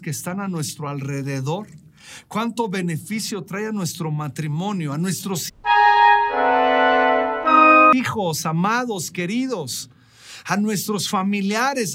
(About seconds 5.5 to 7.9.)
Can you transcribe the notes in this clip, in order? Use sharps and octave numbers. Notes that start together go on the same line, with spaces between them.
G#4 G#5 A#5
C4 D4 A4 B4 E5 F#5
C4 D#4 D#6